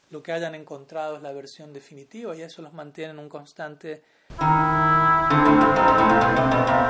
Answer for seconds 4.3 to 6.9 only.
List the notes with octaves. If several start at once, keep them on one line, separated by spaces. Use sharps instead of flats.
D#3 E4
D3 C4
A2
G2
G#2
G#2
A2
A#2
B2 C4
C3
B2
A#2